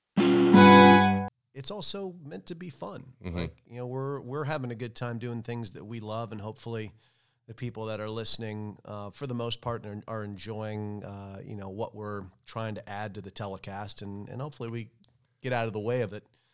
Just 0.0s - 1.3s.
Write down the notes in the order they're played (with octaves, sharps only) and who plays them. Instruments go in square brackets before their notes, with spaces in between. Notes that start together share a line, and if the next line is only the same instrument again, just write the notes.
[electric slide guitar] G3 C#4 F4
[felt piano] G2 [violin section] B4 F#5 G#5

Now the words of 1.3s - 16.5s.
it's also meant to be fun. Like you know, we're we're having a good time doing things that we love, and hopefully. The people that are listening, uh, for the most part, are, are enjoying, uh, you know, what we're trying to add to the telecast, and, and hopefully we get out of the way of it